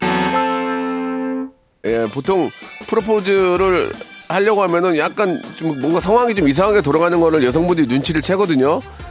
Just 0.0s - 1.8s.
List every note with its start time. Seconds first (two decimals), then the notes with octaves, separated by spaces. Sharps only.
0.02 E2 F#3 C4 A4
0.33 C5 A5 E6